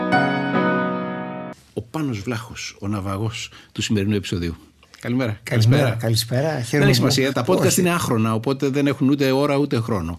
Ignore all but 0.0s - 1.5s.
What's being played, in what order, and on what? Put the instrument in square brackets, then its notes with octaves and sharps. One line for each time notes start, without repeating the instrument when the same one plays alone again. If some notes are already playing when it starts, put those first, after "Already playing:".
Already playing: [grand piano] F#3 B3 D#4
C#3 F#5
F#3 B3 D#4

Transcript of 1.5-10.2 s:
ο Πάνος Βλάχος, ο ναυαγός του σημερινού επεισοδίου. Καλημέρα. Καλησπέρα. Καλησπέρα. Δεν έχει σημασία. Τα podcast είναι άχρονα, οπότε δεν έχουν ούτε ώρα ούτε χρόνο.